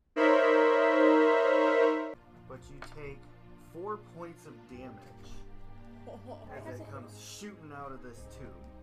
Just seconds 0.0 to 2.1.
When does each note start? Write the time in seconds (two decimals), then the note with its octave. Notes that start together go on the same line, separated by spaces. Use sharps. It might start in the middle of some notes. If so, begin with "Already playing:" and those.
0.16 D#4 A#4 C5 C#5 E5 B5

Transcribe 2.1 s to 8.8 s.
but you take four points of damage as it comes shooting out of this tube.